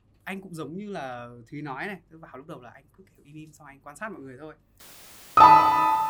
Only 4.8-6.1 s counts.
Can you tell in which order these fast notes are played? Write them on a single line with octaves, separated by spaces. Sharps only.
D#6 A5 B5